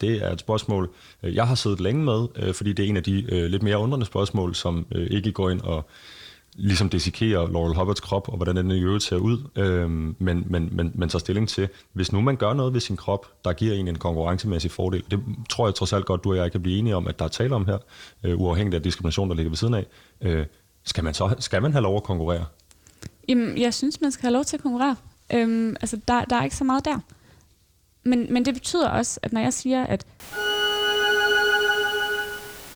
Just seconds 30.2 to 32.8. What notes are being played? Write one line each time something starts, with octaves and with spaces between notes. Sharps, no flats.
G#4 F#6